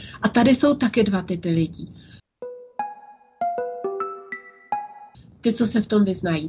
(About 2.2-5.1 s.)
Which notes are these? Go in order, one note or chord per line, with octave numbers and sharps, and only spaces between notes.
B4
G#5
F5
B4
G4
E6
B6
G#5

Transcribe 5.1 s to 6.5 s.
ty, co se v tom vyznají.